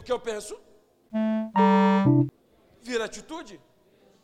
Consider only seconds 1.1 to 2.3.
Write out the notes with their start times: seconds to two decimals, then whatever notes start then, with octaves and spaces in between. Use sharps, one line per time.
1.14 A3
1.56 G3 A4 A#5
2.05 C3 D4 E4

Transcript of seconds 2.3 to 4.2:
vira atitude.